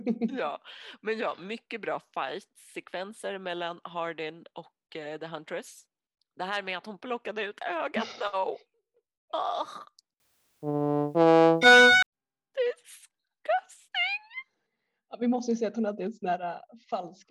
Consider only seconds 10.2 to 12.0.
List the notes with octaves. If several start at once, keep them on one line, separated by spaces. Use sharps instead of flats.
D3
E3
B3 F#5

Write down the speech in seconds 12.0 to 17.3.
disgusting! Ja, vi måste ju säga att hon hade en sån här äh, falsk